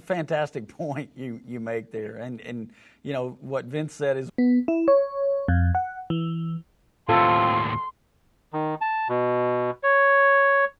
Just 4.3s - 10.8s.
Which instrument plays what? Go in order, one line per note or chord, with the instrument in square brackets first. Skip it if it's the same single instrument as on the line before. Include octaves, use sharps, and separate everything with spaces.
[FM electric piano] B3
E4
C#5
F2
F#5
E3
[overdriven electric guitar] D#2 A2 [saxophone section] C4 F4 [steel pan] A4 [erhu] C6
[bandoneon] D#3
A5
B2
C#5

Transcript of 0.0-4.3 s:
fantastic point you, you make there, and and you know what Vince said as